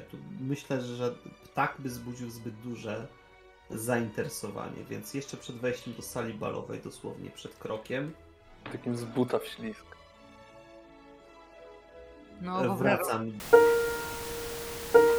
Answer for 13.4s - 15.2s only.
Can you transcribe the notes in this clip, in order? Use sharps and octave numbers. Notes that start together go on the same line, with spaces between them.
A#4
A#4